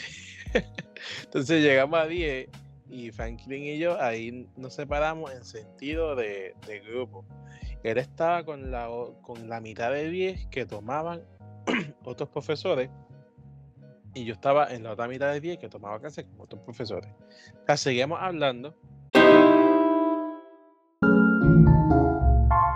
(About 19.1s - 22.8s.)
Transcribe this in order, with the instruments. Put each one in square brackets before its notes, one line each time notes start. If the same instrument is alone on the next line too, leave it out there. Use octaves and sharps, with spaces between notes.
[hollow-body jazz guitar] D#4 E4 G4 C5
[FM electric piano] F#3 A3 C#4 G#4 B4 F6
A1 D#3 E3 A3 C#4 F4
D#2 C3 D#4 A5
C#4 E4 F#4 G#4 F5
C2 A2
F5 A5 C6 C#6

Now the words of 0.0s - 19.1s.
Entonces llegamos a 10 y Franklin y yo ahí nos separamos en sentido de, grupo. Él estaba con la, con la mitad de 10 que tomaban otros profesores y yo estaba en la otra mitad de 10 que tomaba clases con otros profesores. O sea, seguíamos hablando,